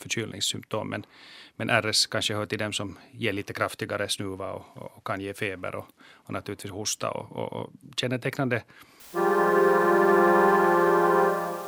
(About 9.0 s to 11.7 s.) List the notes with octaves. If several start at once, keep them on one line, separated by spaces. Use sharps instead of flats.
F3 G3 G#3 F4 G4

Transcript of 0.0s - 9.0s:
förkylningssymptom. Men, men RS kanske hör till dem som ger lite kraftigare snuva och, och kan ge feber och, och naturligtvis hosta. Och, och, och kännetecknande